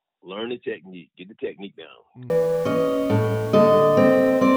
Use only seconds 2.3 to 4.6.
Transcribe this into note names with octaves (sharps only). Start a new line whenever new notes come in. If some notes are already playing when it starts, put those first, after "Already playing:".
Already playing: E3 D5
C#4 D#5
A2
D3 D#5
C4
C4 D5